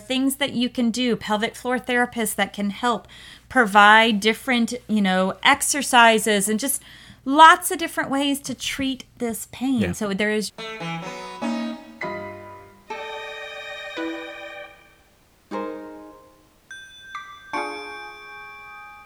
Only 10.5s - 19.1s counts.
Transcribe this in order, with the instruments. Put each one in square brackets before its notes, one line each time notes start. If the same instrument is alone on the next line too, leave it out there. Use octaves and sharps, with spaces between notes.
[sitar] A3
E3
F#3 B3
[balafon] A#3 [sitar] C#4 D#4
[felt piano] G2 F4 D#5 B5 B6 C7
[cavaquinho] A4 [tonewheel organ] D5 G5 [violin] D#5 A#6
[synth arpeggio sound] E4 B4
[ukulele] D#4 G#4 A#4 C5
[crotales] G6
[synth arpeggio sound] D6 B6 C7
[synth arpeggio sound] D4 F4 F5 [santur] G#4 C#6 [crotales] G6 D7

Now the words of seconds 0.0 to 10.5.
things that you can do. Pelvic floor therapists that can help provide different, you know, exercises and just lots of different ways to treat this pain. Yeah. So there is